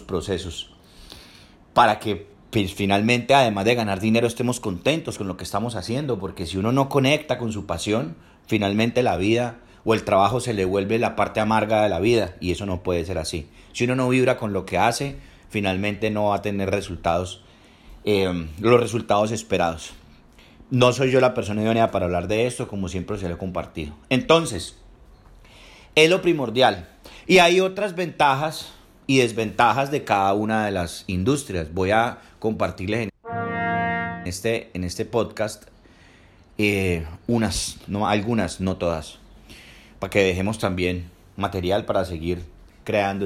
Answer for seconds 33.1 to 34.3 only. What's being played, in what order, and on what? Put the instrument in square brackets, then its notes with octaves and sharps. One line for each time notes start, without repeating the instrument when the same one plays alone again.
[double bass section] F2 G#2 [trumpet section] A#3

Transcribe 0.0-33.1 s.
procesos para que pues, finalmente, además de ganar dinero, estemos contentos con lo que estamos haciendo, porque si uno no conecta con su pasión, finalmente la vida o el trabajo se le vuelve la parte amarga de la vida y eso no puede ser así. Si uno no vibra con lo que hace, finalmente no va a tener resultados, eh, los resultados esperados. No soy yo la persona idónea para hablar de esto, como siempre se lo he compartido. Entonces, es lo primordial. Y hay otras ventajas y desventajas de cada una de las industrias. Voy a compartirles en